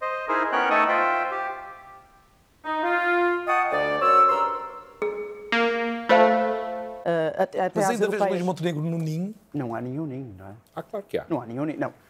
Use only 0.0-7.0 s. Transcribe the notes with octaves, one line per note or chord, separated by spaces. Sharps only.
C5 D#5
D#4 E4 G#4 A#4 C5
B3 C#4 A#4 C#5 G5 F#6
A3 D#4 A4 D#5 C#6 D#6
F4 C5 E5 G5
G4
D#4
F4
D#5 F#5 G5 A5 C#6 D#6
D2 D5
F#2 C5 C#5 C#6 E6
G2 A#4 C6 E6
G#4
A#3
A3 F4 C5 F5